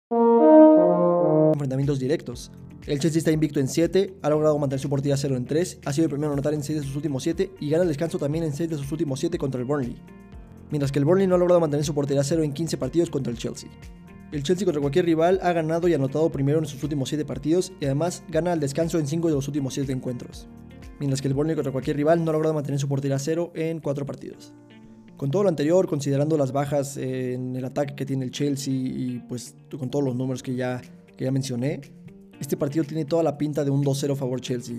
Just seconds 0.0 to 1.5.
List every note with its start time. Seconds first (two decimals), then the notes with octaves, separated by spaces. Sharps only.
0.12 A#3
0.40 D#4
0.77 F3
1.20 D#3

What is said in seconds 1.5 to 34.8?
enfrentamientos directos. El Chelsea está invicto en 7, ha logrado mantener su portería 0 en 3, ha sido el primero en anotar en 6 de sus últimos 7 y gana el descanso también en 6 de sus últimos 7 contra el Burnley. Mientras que el Burnley no ha logrado mantener su portería 0 en 15 partidos contra el Chelsea. El Chelsea contra cualquier rival ha ganado y anotado primero en sus últimos 7 partidos y además gana el descanso en 5 de los últimos 7 encuentros. Mientras que el Burnley contra cualquier rival no ha logrado mantener su portería 0 en 4 partidos. Con todo lo anterior, considerando las bajas en el ataque que tiene el Chelsea y pues con todos los números que ya, que ya mencioné, este partido tiene toda la pinta de un 2-0 favor Chelsea.